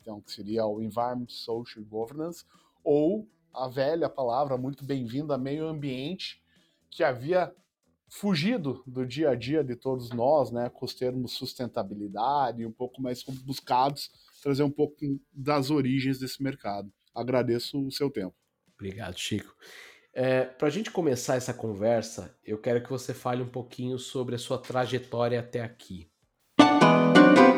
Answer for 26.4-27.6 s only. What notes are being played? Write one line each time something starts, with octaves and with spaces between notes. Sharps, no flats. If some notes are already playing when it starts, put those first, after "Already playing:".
D4 D5 F#5 A5
E3 G#3 B3 D5 D#5
F#3 C4 D4 D#4 F#4 D5
B3 C4 F4 G4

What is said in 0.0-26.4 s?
Então, que seria o Environment Social Governance, ou a velha palavra muito bem-vinda meio ambiente, que havia fugido do dia a dia de todos nós, né, com os termos sustentabilidade, um pouco mais buscados, trazer um pouco das origens desse mercado. Agradeço o seu tempo. Obrigado, Chico. É, Para a gente começar essa conversa, eu quero que você fale um pouquinho sobre a sua trajetória até aqui.